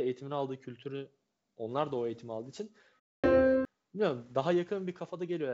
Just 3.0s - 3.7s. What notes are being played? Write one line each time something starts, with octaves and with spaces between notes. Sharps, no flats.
C4